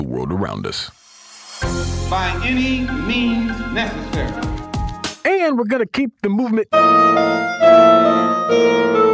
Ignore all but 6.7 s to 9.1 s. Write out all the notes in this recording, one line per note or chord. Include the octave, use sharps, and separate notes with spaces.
A2 F3 A#3 D#5
F5
A2 F3 A#3 E5
D#5
A2 F3 A#3 A#4
A4